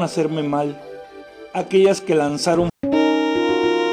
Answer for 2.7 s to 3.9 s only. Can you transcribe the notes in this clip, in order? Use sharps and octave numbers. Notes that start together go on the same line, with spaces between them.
C#4
D#4 A#4
F4
F#4
F4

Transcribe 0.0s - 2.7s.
hacerme mal, aquellas que lanzaron